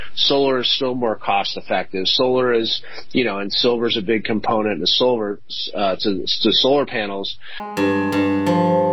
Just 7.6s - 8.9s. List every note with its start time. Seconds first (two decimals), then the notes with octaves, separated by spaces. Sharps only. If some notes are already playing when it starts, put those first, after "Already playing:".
Already playing: G#3
7.77 G2
8.12 G2
8.46 F3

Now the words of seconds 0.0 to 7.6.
Solar is still more cost effective. Solar is, you know, and silver is a big component to solar uh, to, to solar panels.